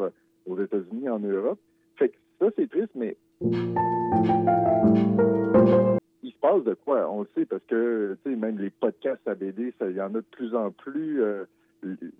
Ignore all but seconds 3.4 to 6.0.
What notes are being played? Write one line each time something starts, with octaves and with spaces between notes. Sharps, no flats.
A#2 F3
A5
A2 F3 G5
G5
F5
E5
A2 G3
A#4
A#2 G3 C5
C5